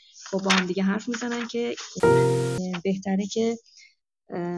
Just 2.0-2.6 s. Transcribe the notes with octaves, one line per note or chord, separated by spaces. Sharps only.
C3 F3 A#4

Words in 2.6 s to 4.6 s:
بهتره که